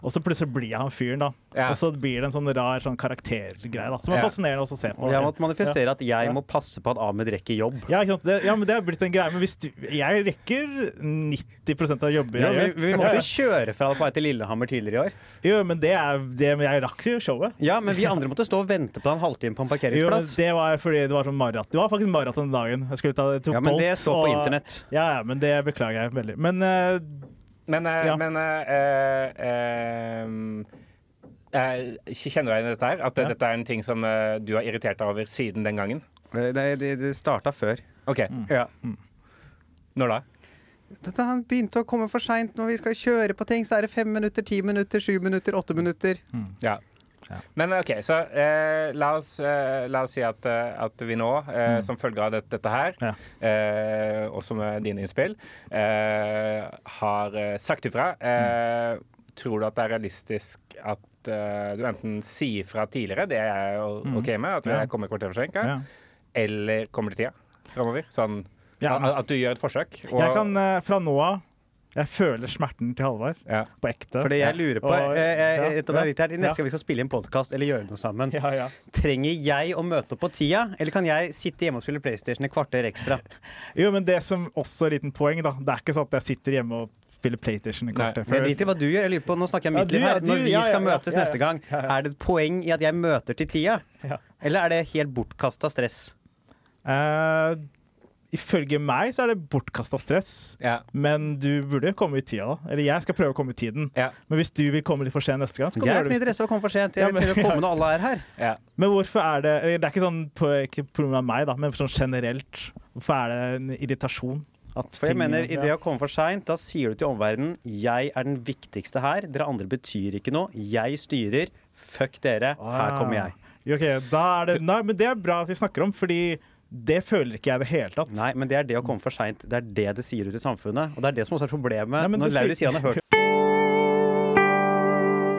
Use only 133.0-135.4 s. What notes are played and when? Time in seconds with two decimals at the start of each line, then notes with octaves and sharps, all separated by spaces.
133.13 D2 D3 G3 A4
134.37 G4